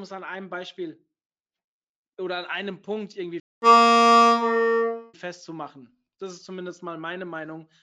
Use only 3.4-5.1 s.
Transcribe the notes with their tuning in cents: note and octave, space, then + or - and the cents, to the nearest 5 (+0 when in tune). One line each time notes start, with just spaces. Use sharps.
A#3 +0
A#3 -30